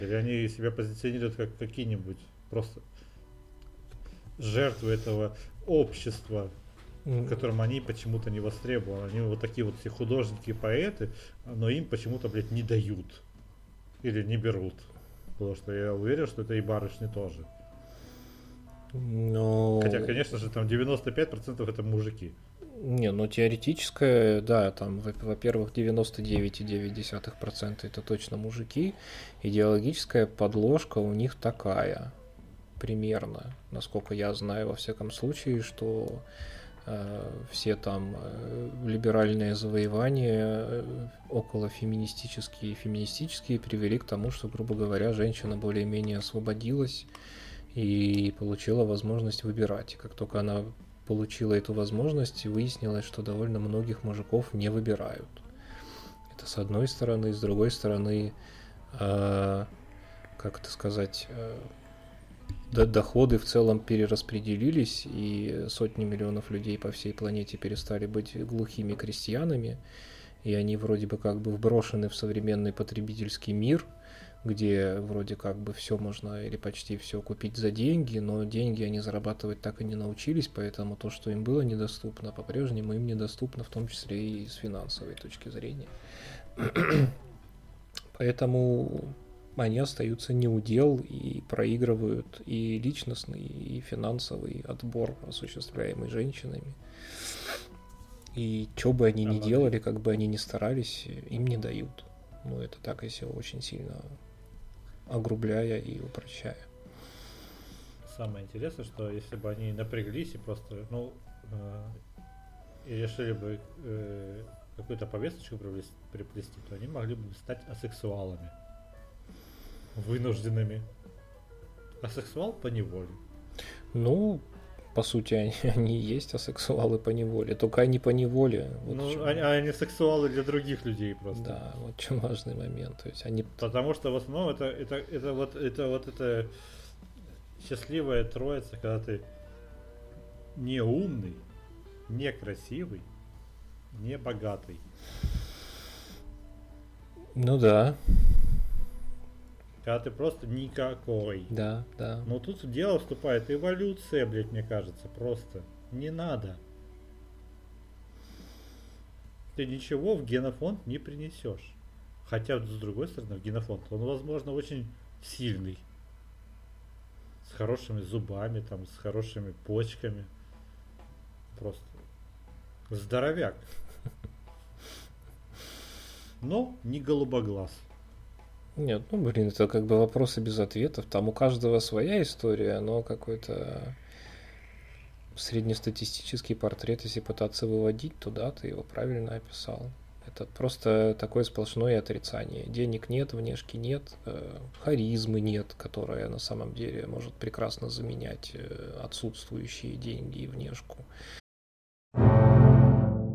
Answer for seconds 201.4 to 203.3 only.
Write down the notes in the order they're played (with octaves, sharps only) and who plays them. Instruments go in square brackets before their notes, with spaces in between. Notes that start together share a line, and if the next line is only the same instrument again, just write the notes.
[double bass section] C2 F2 A2 C3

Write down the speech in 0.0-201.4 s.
Или они себя позиционируют как какие-нибудь просто жертвы этого общества, в котором они почему-то не востребованы. Они вот такие вот все художники и поэты, но им почему-то, блядь, не дают. Или не берут. Потому что я уверен, что это и барышни тоже. Но... Хотя, конечно же, там 95% это мужики. Не, ну теоретическое, да, там, во-первых, 99,9% это точно мужики. Идеологическая подложка у них такая, примерно, насколько я знаю, во всяком случае, что все там э, либеральные завоевания э, около феминистические и феминистические привели к тому, что, грубо говоря, женщина более-менее освободилась и получила возможность выбирать. как только она получила эту возможность, выяснилось, что довольно многих мужиков не выбирают. Это с одной стороны, с другой стороны, э, как это сказать, э, доходы в целом перераспределились, и сотни миллионов людей по всей планете перестали быть глухими крестьянами, и они вроде бы как бы вброшены в современный потребительский мир, где вроде как бы все можно или почти все купить за деньги, но деньги они зарабатывать так и не научились, поэтому то, что им было недоступно, по-прежнему им недоступно, в том числе и с финансовой точки зрения. Поэтому они остаются неудел и проигрывают и личностный, и финансовый отбор, осуществляемый женщинами. И что бы они ни делали, как бы они ни старались, им не дают. Ну, это так, если очень сильно огрубляя и упрощая. Самое интересное, что если бы они напряглись и просто, ну, э, и решили бы э, какую-то повесточку приплести, то они могли бы стать асексуалами вынужденными. А сексуал по неволе. Ну, по сути, они, они есть асексуалы по неволе, только они по неволе. Вот ну, чем... они, они сексуалы для других людей просто. Да, вот чем важный момент. То есть они... Потому что в основном это, это, это вот это вот это счастливая троица, когда ты не умный, не красивый, не богатый. Ну да. Когда ты просто никакой. Да, да. Но тут в дело вступает эволюция, блядь, мне кажется, просто. Не надо. Ты ничего в генофонд не принесешь. Хотя, с другой стороны, в генофонд он, возможно, очень сильный. С хорошими зубами, там, с хорошими почками. Просто здоровяк. Но не голубоглаз. Нет, ну блин, это как бы вопросы без ответов. Там у каждого своя история, но какой-то среднестатистический портрет, если пытаться выводить туда, ты его правильно описал. Это просто такое сплошное отрицание. Денег нет, внешки нет, э, харизмы нет, которая на самом деле может прекрасно заменять э, отсутствующие деньги и внешку.